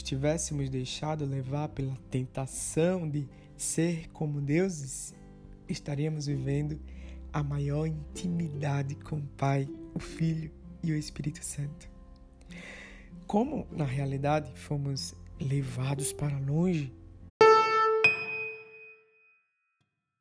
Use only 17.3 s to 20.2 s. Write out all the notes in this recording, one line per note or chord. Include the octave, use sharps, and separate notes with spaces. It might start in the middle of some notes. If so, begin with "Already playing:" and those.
A4
D#7